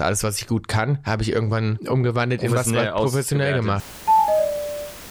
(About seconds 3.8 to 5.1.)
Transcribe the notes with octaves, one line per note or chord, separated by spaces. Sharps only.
A5
G#5
D#5
D5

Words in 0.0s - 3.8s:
Alles, was ich gut kann, habe ich irgendwann umgewandelt in was, was professionell gemacht.